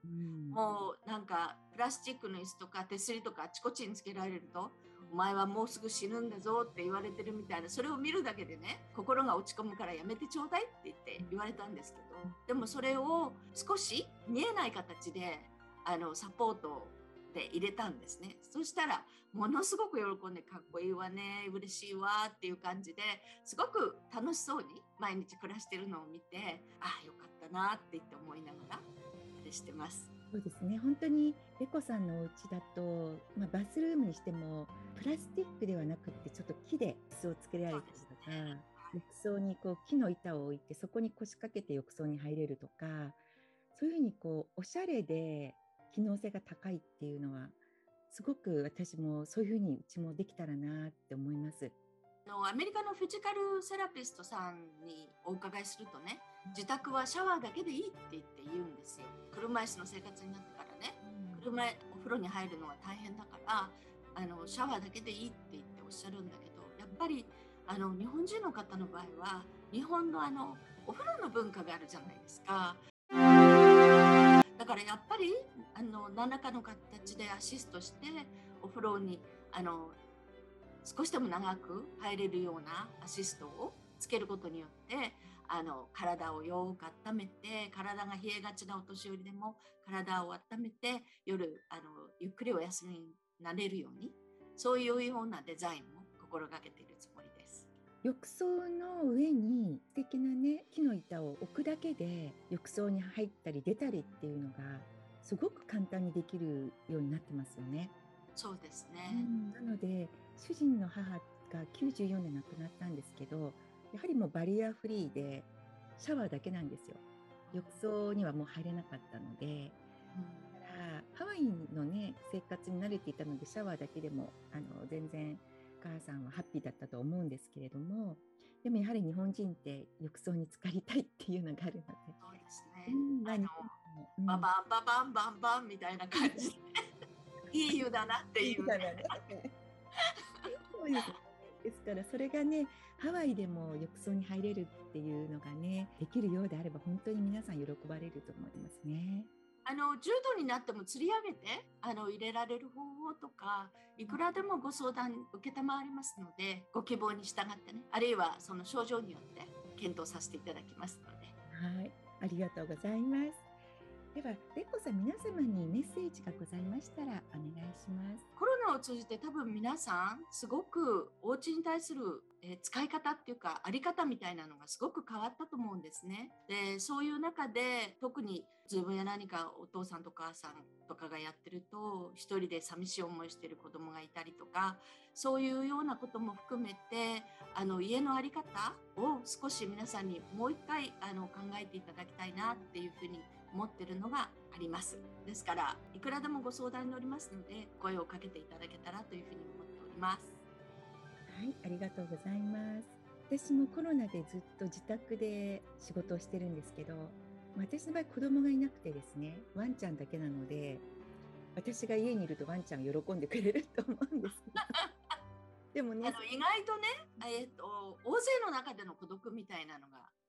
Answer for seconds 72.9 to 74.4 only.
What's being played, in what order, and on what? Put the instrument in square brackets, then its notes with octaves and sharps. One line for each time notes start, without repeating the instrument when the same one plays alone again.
[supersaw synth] F3 C4 G4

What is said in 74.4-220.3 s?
だからやっぱりあの何らかの形でアシストしてお風呂にあの少しでも長く入れるようなアシストをつけることによってあの体をよく温めて体が冷えがちなお年寄りでも体を温めて夜あのゆっくりお休みになれるようにそういうようなデザインも心がけているつもりです。浴槽の上に素敵なね木の板を置くだけで浴槽に入ったり出たりっていうのがすごく簡単にできるようになってますよね。そうですね、うん、なので主人の母が 94年亡くなったんですけど やはりもうバリアフリーでシャワーだけなんですよ浴槽にはもう入れなかったので、うん、ハワイのね生活に慣れていたのでシャワーだけでもあの全然お母さんはハッピーだったと思うんですけれどもでもやはり日本人って浴槽に浸かりたいっていうのがあるのでそうですね、うん、あの、うん、ババンババンバンバンみたいな感じでいい湯だなっていう、ね。そうですですからそれがねハワイでも浴槽に入れるっていうのがねできるようであれば本当に皆さん喜ばれると思いますね。あの重度になっても釣り上げてあの入れられる方法とかいくらでもご相談承りますのでご希望に従ってねあるいはその症状によって検討させていただきますので。はいありがとうございます。では、レコさん、皆様にメッセージがございましたらお願いします。コロナを通じて多分皆さん、すごくお家に対する使い方っていうかあり方みたいなのがすごく変わったと思うんですね。でそういう中で特に Zoom や何かお父さんとか母さんとかがやってると一人で寂しい思いしてる子供がいたりとか そういうようなことも含めてあの家の在り方を少し皆さんにもう一回あの考えていただきたいなっていうふうに思ってるのがあります。ですからいくらでもご相談に乗りますので声をかけていただけたらというふうに思っております。はい、ありがとうございます。私もコロナでずっと自宅で仕事をしてるんですけど、私の場合子供がいなくてですね、ワンちゃんだけなので、私が家にいるとワンちゃん喜んでくれると思うんですけど。でもね、あの意外とね、えっ、と大勢の中での孤独みたいなのが